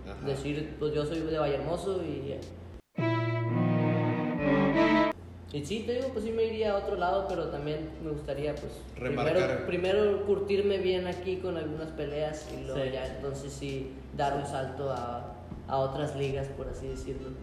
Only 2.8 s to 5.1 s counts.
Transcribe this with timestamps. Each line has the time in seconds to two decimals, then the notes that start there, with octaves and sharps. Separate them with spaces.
2.98 A#2 E4
3.48 D#3 F3 B3
4.39 G1 D3 G3 C#4
4.75 A3 D#4 E4